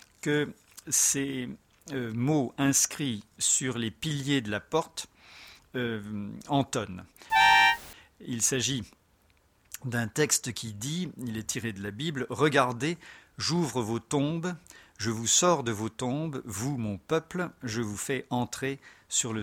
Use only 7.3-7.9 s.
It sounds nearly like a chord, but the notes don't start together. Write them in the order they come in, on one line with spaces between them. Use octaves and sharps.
A5 G5 A#5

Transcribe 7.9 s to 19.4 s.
Il s'agit d'un texte qui dit, il est tiré de la Bible, Regardez, j'ouvre vos tombes, je vous sors de vos tombes, vous mon peuple, je vous fais entrer sur le